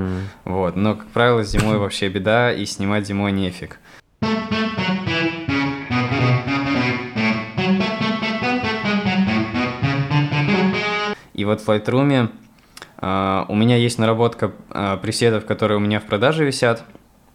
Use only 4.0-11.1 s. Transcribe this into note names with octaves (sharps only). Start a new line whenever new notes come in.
A3
A3
F#3
E3
C#3
B2
C#3
B2
C#3
C#3
B2
A2
F#3
A3
A3
A3
B3
A3
G#3
F#3
A2
B2
C#3
D3
D3
G#3
F#3
G#3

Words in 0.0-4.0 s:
Uh-huh. Вот. Но, как правило, зимой вообще беда, и снимать зимой нефиг.